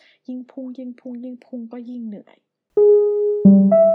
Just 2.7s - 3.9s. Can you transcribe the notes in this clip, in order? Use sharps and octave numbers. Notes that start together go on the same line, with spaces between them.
G#4
G3
E5